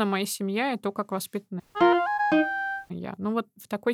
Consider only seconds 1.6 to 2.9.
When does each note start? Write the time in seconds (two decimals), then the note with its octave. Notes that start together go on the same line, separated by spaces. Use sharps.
1.76 G#4
1.80 F4 A#4
1.93 F5
2.06 G#5
2.19 G#5
2.32 D#4 G5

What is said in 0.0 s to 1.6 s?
моя семья, и то, как воспитана